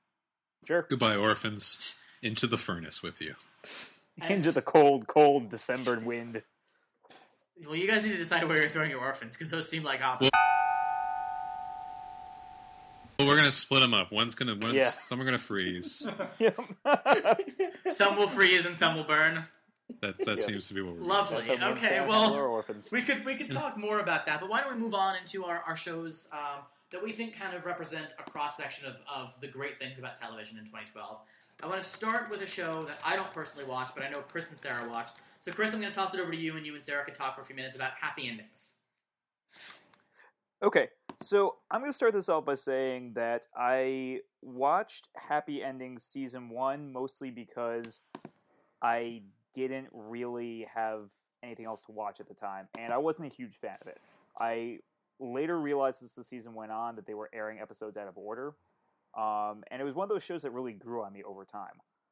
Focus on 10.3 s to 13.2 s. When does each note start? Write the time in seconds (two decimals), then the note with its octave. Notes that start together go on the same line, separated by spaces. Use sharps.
10.33 F#5 G5 A5 D#6 F#6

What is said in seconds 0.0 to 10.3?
Sure. Goodbye, orphans. Into the furnace with you. Into the cold, cold December wind. Well, you guys need to decide where you're throwing your orphans because those seem like options.